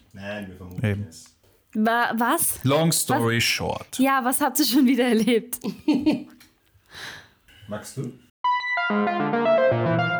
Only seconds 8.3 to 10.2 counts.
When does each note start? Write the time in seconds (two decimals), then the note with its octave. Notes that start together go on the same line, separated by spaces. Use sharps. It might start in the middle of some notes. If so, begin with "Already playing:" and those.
8.44 B5
8.60 B6
8.77 F5
8.90 G#2
9.07 F4
9.20 D3
9.33 A#3
9.45 E5
9.58 C5
9.72 A#2
9.86 E3
9.99 F5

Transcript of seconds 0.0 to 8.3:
Nein, wir vermuten Eben. es. Wa was? Long story short. Ja, was habt ihr schon wieder erlebt? Magst du?